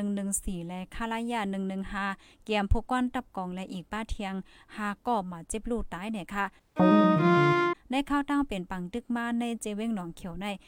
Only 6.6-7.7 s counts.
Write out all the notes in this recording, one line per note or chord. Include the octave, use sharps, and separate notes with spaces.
F#3 D#4
G#3
F#3
D#3
F3 F4
D3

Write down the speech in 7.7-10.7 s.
ในข้าวตั้งเป็นปังตึกมาในเจเวงหนองเขียวใน